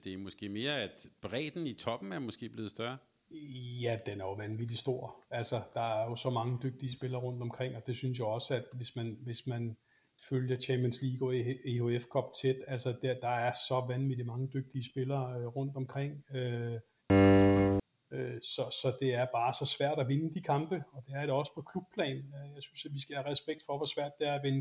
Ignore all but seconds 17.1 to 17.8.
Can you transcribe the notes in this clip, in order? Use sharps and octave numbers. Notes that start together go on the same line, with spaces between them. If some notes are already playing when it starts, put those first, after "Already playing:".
Already playing: G2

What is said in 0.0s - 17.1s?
Det er måske mere, at bredden i toppen er måske blevet større. Ja, den er jo vanvittigt stor. Altså, der er jo så mange dygtige spillere rundt omkring, og det synes jeg også, at hvis man, hvis man følger Champions League og EHF Cup tæt, altså der, der er så vanvittigt mange dygtige spillere øh, rundt omkring, øh,